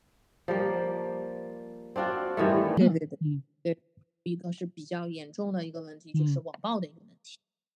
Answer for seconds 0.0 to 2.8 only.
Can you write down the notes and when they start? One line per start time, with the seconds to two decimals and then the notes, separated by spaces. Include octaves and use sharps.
0.48 F3 G3 A#3
1.96 C4 D4 F4 F#4
2.37 G2 D#3 E3 A3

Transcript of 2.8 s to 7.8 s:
对对对嗯，对，一个是比较严重的一个问题，就是嗯网暴的一个问题。